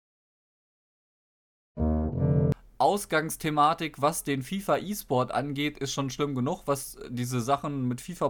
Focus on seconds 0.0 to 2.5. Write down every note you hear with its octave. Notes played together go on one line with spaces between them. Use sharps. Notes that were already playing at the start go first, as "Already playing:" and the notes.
D#2
F1 D3